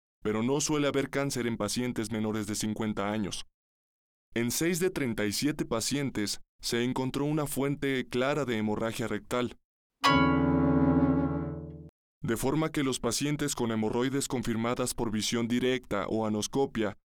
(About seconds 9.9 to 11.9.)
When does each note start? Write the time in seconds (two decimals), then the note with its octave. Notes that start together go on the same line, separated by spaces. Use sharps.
10.04 E2 D3 C4 C#4 C#5 B5 F6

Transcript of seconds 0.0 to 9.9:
pero no suele haber cáncer en pacientes menores de 50 años. En 6 de 37 pacientes se encontró una fuente clara de hemorragia rectal,